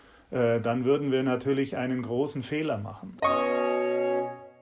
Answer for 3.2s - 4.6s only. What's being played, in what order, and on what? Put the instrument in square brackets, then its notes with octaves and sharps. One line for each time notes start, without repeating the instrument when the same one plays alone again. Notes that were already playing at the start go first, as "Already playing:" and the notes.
[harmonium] B2 C#4 C#5 [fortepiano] D#5 C#6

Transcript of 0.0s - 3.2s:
äh, dann würden wir natürlich einen großen Fehler machen.